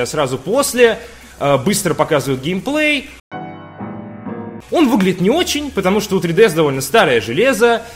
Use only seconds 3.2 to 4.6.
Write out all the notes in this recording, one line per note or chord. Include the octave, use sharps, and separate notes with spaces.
G1 G2 E3 F#5
A#1 G#2 E3 G3
A1 G#2 F3 A#3